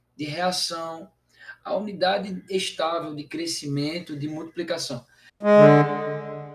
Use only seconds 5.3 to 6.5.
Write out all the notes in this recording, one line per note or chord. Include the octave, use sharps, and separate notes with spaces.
G#3
D3